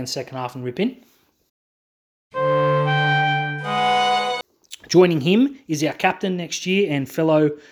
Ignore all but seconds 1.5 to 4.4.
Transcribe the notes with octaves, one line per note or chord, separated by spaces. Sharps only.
D3 C5
G5
G#3 B4 F#5